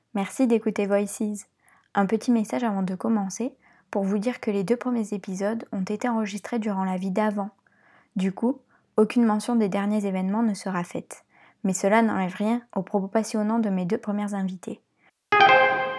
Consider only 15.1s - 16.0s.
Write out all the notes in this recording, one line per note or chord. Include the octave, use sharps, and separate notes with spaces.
G#4
G5
C5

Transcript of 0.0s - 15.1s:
merci d'écouter Voices. Un petit message avant de commencer pour vous dire que les deux premiers épisodes ont été enregistrés durant la vie d'avant. Du coup, aucune mention des derniers événements ne sera faite. Mais cela n'enlève rien aux propos passionnants de mes deux premières invitées.